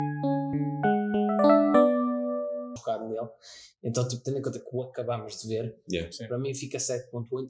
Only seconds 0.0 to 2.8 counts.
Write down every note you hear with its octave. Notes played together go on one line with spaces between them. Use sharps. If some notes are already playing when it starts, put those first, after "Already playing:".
Already playing: D3 G#5
C#4
D3
G#3 F#5
G#3
E5
D5
D4
E5
B3 D5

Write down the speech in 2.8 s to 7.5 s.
bocado nele. Então, tipo, tendo em conta que o acabámos de ver, Yeah. Para mim fica 7.8